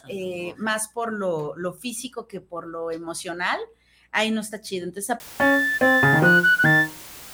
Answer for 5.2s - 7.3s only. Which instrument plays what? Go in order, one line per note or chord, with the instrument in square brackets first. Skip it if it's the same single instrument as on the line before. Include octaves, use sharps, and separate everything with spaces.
[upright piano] C#4 [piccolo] A6
[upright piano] C4 [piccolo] A6
[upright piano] C#3
D#3
[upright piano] F3 [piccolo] F#6
[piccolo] F#6
F#6
[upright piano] D#3 [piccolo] A6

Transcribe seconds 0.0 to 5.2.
eh, más por lo, lo físico que por lo emocional, ahí no está chido. Entonces, esa